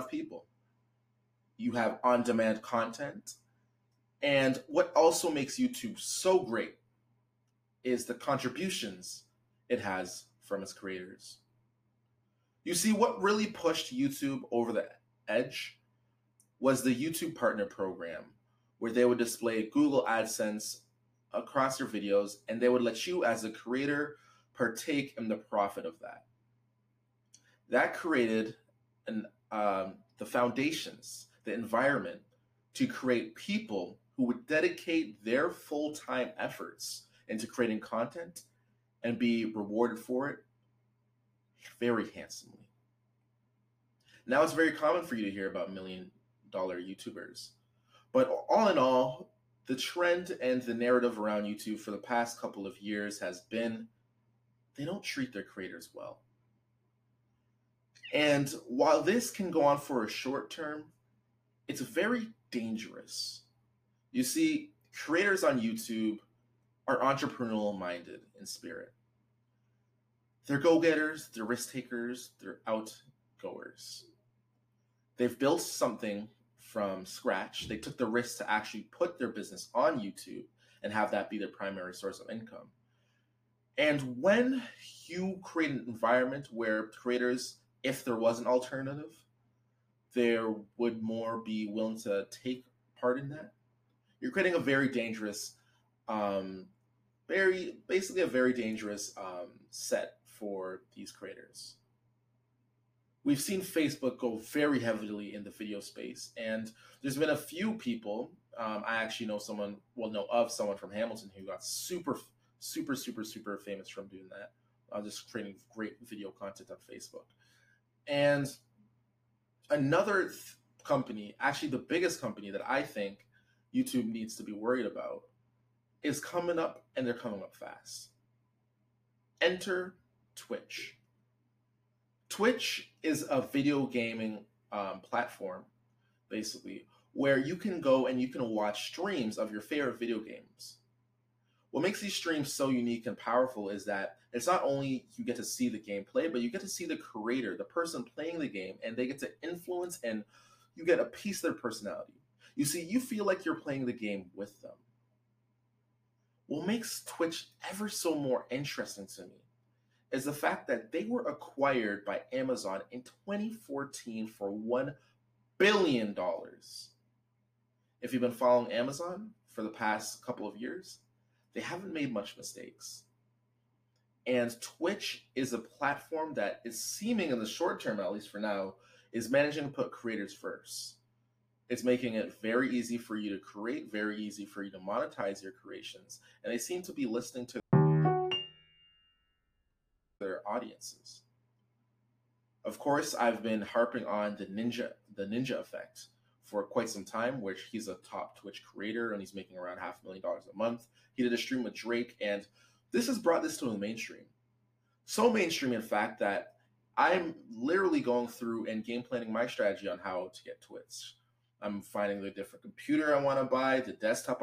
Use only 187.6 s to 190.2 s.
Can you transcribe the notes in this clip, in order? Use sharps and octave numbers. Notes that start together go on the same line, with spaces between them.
D#2
F#4
F7